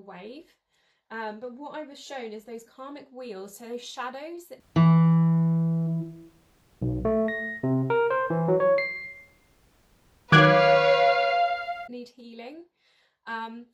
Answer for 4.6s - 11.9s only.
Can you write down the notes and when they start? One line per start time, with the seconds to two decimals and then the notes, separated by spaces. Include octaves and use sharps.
4.76 E3
6.82 B1
7.05 A3
7.28 A#6
7.63 C3
7.90 A#4
8.10 C5
8.30 E3
8.48 F#3
8.60 C#5
8.78 C7
10.32 D#3 F#3 B4 C#5 F5 D6 F#6 G#6